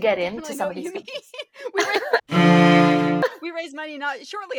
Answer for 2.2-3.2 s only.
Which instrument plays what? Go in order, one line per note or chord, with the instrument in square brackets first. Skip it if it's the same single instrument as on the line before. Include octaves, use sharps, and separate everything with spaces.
[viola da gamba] D3 F3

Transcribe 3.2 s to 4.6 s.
we raised money not shortly